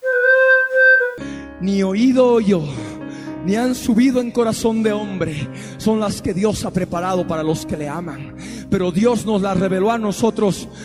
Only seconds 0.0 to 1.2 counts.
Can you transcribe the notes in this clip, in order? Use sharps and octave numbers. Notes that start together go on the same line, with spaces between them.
C5
B4
C5
C5
B4